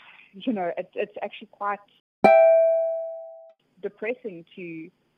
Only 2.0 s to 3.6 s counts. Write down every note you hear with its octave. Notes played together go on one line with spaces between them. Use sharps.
E5 G5